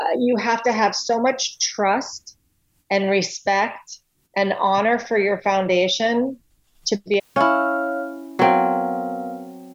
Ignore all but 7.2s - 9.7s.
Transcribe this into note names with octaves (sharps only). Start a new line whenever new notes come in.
C#4 E4 C#5 F5 F6
F#3 B3 C4 A#4 F5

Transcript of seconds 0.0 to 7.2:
you have to have so much trust and respect and honor for your foundation to be